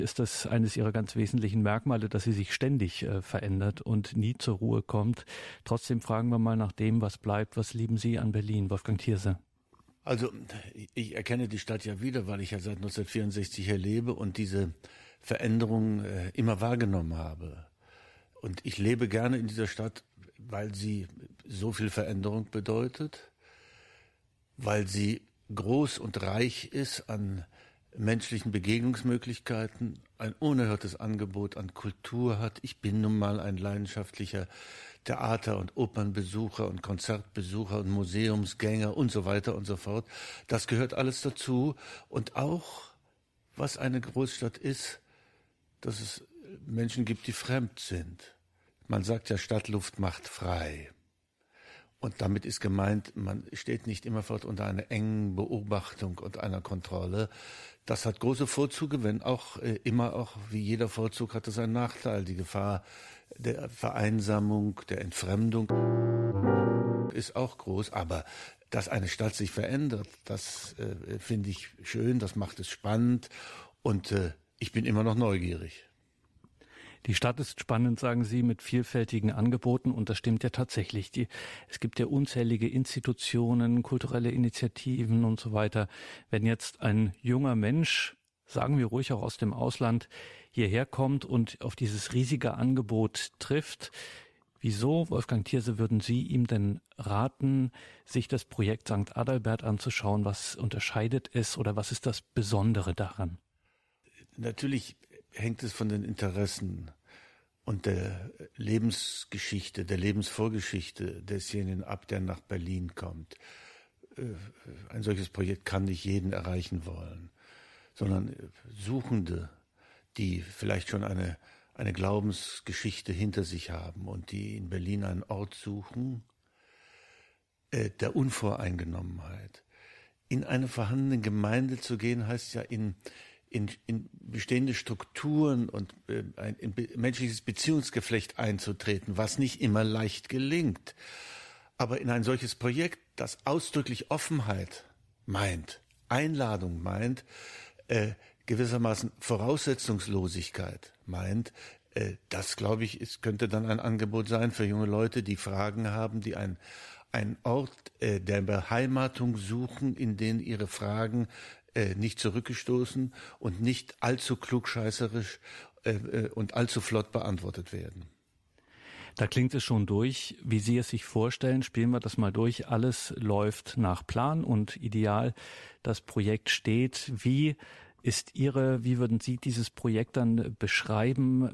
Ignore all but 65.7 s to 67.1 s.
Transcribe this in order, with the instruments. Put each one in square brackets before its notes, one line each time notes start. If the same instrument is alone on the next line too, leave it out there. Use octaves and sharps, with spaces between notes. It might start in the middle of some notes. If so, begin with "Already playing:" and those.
Already playing: [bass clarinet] A#2 [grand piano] G3 C#4 E4 G4 B4
[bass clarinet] G2
[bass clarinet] G#2 [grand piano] B2 G3 C#4 G4 A#4
[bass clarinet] A#2
A#2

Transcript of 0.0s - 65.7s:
ist das eines ihrer ganz wesentlichen Merkmale, dass sie sich ständig äh, verändert und nie zur Ruhe kommt. Trotzdem fragen wir mal nach dem, was bleibt. Was lieben Sie an Berlin, Wolfgang Thierse? Also ich erkenne die Stadt ja wieder, weil ich ja seit 1964 hier lebe und diese Veränderung äh, immer wahrgenommen habe. Und ich lebe gerne in dieser Stadt weil sie so viel Veränderung bedeutet, weil sie groß und reich ist an menschlichen Begegnungsmöglichkeiten, ein unerhörtes Angebot an Kultur hat. Ich bin nun mal ein leidenschaftlicher Theater- und Opernbesucher und Konzertbesucher und Museumsgänger und so weiter und so fort. Das gehört alles dazu. Und auch, was eine Großstadt ist, dass es Menschen gibt, die fremd sind man sagt ja, Stadtluft macht frei. Und damit ist gemeint, man steht nicht immerfort unter einer engen Beobachtung und einer Kontrolle. Das hat große Vorzüge, wenn auch äh, immer auch wie jeder Vorzug hat es einen Nachteil. Die Gefahr der Vereinsamung, der Entfremdung